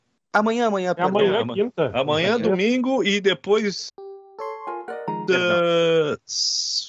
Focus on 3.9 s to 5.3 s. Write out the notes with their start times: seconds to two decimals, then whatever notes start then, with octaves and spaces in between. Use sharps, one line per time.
3.98 G4
4.39 A4 C#5 C6
4.67 F4 A#4 G#5
4.88 A#4 D5 D#5 F#5
5.08 D#3 F3 G#3 A#5